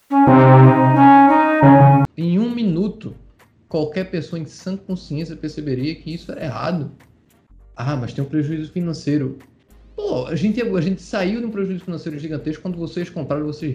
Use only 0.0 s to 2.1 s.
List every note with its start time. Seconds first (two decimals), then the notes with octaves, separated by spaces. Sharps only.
0.10 C#4
0.27 C3 D#4
0.62 D#4
0.95 C#4
1.29 D#4
1.63 C#3 C#4
1.80 C#3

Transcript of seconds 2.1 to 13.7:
Em um minuto, qualquer pessoa em sã consciência perceberia que isso era errado. Ah, mas tem um prejuízo financeiro. Pô, a gente, a gente saiu de um prejuízo financeiro gigantesco quando vocês compraram, vocês